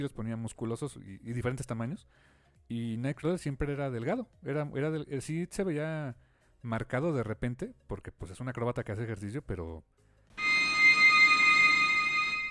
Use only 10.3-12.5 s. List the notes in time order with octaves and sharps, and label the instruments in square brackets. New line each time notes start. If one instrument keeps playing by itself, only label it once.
[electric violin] D#6 C7